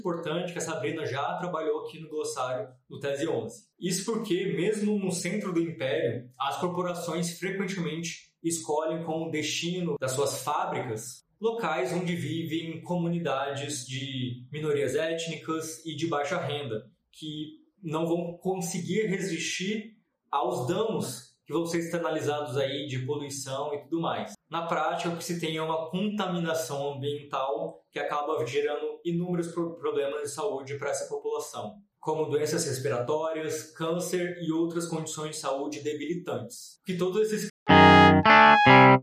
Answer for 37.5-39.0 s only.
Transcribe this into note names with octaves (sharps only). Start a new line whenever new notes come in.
F#2 D#3 G#4
A3 D4 G#5
C3 G3